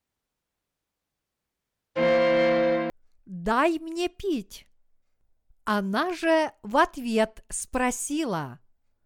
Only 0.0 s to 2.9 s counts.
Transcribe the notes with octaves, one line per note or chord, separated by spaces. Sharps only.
E3 A#3 C5